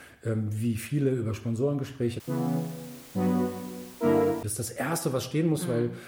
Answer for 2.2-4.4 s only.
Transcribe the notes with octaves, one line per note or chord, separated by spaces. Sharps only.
C#3 E3 B3
G2 F#3 B3 F#4 B4
G2 D3 A#3 E4 A#4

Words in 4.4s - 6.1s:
Das ist das Erste, was stehen muss, mhm. weil